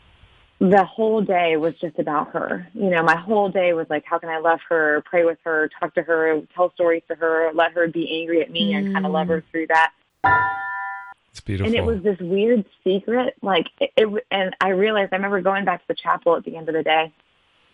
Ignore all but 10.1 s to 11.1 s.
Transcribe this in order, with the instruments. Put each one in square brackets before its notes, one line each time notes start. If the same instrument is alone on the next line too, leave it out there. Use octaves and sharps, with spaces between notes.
[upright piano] G5 B5 F6 A6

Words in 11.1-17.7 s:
It's beautiful. And it was this weird secret, like it, it. And I realized I remember going back to the chapel at the end of the day